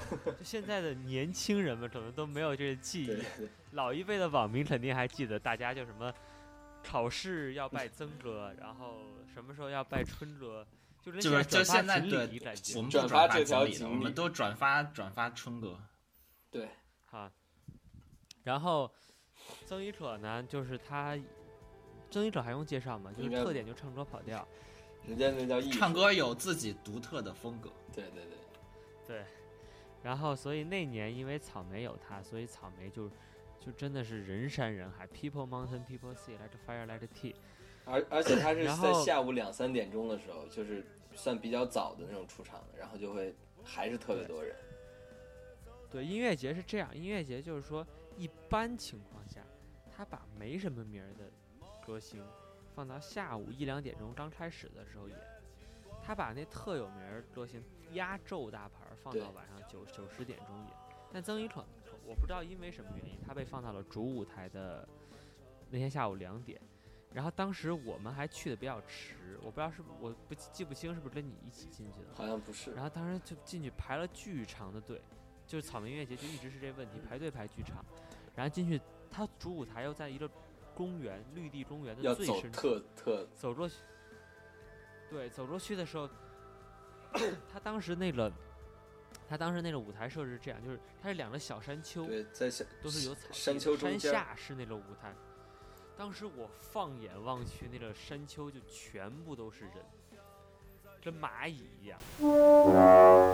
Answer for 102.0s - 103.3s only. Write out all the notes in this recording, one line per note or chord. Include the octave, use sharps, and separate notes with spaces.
D4
F#2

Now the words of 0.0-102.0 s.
就现在的年轻人们可能都没有这个记忆，对对，老一辈的网民肯定还记得，大家叫什么考试要拜曾哥，然后什么时候要拜春哥，就是就是就现在现在转发锦对鲤我们不转发这条锦鲤，我们都转发转发春哥。对，啊。然后曾轶可呢，就是他，曾轶可还用介绍吗？就是特点就唱歌跑调，人家那叫艺术。唱歌有自己独特的风格。对对对，对。然后所以那年因为草莓有他，所以草莓就 就真的是人山人海，People Mountain People Sea，Like a Fire Like a Tea。而而且他是在下午两三点钟的时候，就是算比较早的那种出场的，然后就会还是特别多人。对，音乐节是这样，音乐节就是说，一般情况下，他把没什么名儿的歌星放到下午一两点钟刚开始的时候演，他把那特有名儿歌星压轴大牌放到晚上九九十点钟演。但曾轶可，我不知道因为什么原因，他被放到了主舞台的那天下午两点。然后当时我们还去的比较迟，我不知道是不我不记不清是不是跟你一起进去的。好像不是然，后当时就进去排了巨长的队，就是草莓音乐节就一直是这问题，排队排巨长。然后进去，他主舞台又在一个公园绿地公园的最深处，特特走过去，对，走过去的时候，他当时那个，他当时那个舞台设置是这样，就是它是两个小山丘，对在下都是有草地山的山丘中间下是那个舞台。当时我放眼望去，那个山丘就全部都是人，跟蚂蚁一样。